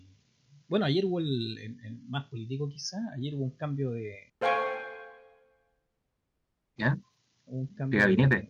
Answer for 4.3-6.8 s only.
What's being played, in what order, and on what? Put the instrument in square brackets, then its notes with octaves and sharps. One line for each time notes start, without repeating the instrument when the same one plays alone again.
[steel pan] A4 C5 F5 G5 G#5 C#6